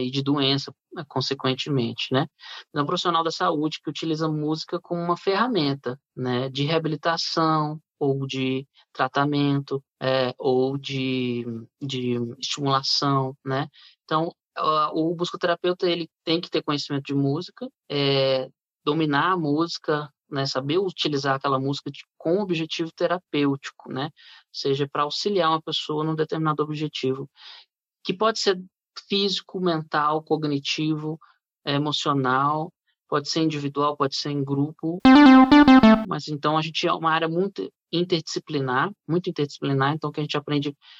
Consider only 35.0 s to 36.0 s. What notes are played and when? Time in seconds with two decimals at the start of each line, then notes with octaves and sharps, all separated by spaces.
35.05 C4
35.15 D4
35.26 C4
35.52 D4
35.68 C4
35.83 A3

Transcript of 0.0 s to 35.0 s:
e de doença, né, consequentemente. Né? É um profissional da saúde que utiliza música como uma ferramenta né, de reabilitação ou de tratamento é, ou de, de estimulação. Né? Então, o musicoterapeuta ele tem que ter conhecimento de música, é, dominar a música, né, saber utilizar aquela música de, com objetivo terapêutico, né, seja para auxiliar uma pessoa num determinado objetivo, que pode ser físico, mental, cognitivo, emocional, pode ser individual, pode ser em grupo,